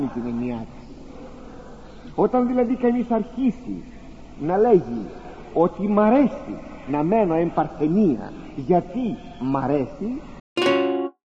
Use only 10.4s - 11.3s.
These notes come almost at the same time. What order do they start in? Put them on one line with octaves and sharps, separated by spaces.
F4 F#4 C#4